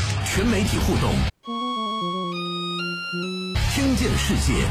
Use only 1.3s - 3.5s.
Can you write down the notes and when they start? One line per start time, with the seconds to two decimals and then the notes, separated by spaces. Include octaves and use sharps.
1.47 A#3 C#6
1.61 B3
1.76 A3
1.86 G#3
1.91 A3
2.01 F3
2.13 F#3
2.24 F3
2.35 D#6
2.79 F6
3.12 F3
3.22 F#3 E6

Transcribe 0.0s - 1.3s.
全媒体互动，